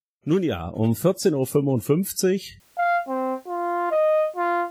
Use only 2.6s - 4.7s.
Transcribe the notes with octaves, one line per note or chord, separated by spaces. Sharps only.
F5
C4
F4
D#5
F4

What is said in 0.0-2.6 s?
Nun ja, um 14.55 Uhr